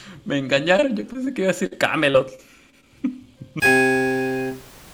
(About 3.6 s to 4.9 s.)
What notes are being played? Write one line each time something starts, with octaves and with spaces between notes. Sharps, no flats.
C3 G#5